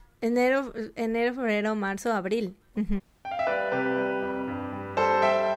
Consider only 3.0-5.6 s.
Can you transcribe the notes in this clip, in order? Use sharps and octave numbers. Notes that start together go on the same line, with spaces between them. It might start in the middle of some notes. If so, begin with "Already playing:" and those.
G5
F5
E5
G3 B4 D5
C3 G4 B4
G3
F2
G2
G3
G3 A4 C5
G3 E5 G5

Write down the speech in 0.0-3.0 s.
enero, enero, febrero, marzo, abril.